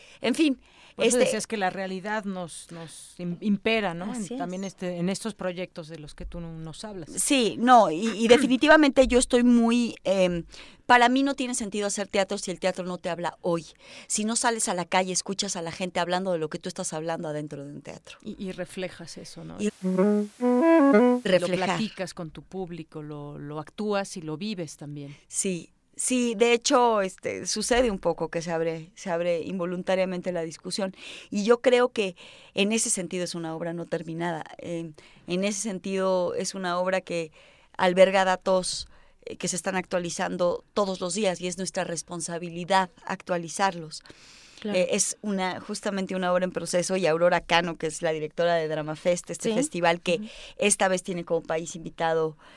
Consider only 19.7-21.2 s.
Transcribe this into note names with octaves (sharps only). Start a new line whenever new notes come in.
F#3
F#3
G#3
B3
E4
C#4
G#3
B3